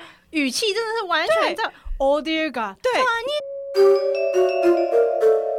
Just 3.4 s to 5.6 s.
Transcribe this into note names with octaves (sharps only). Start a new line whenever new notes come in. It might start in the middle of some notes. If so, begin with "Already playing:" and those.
Already playing: C#5
G4 C#5
D5
E5
F#4 F5
E5
F4 D#5
D5
A#4
A4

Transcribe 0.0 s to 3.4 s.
语气真的是完全在 o d i g a 对